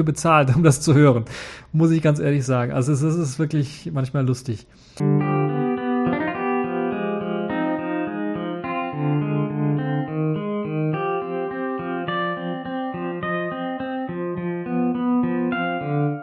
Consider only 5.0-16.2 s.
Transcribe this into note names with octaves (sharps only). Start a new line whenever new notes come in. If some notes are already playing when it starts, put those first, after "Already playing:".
Already playing: D3 G3
F3 G4
B3
B3
F3
D4
D#4
F4
B3 G4
F3
G#3
F3
C4 D#4
F3
G#3
F3
C4 F4
D3
G#3
D3
C4
D#3
G#3
D#3
F3 G4
C4
C4
F3
F3 D5
C4
C4
F3
F3 D#5
C4
C4
F3
F3
B3
B3
F3
C4 F5
D3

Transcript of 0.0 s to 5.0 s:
bezahlt, um das zu hören, muss ich ganz ehrlich sagen. Also es ist wirklich manchmal lustig.